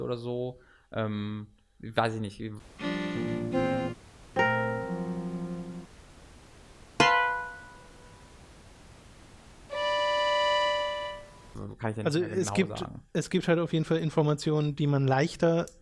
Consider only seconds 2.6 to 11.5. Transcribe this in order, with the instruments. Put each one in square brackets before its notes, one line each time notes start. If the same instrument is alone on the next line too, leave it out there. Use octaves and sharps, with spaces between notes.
[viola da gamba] F3 G3 D4
[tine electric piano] A1 A#2
[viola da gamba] E2 F4 [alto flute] C4
[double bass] A#2 A3 [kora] C4 A#4
[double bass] F3 F#3
[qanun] B4 [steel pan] F5 A5 C6
[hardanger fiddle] D5 B5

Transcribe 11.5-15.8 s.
kann ich ja nicht Also es genau gibt, sagen. es gibt halt auf jeden Fall Informationen, die man leichter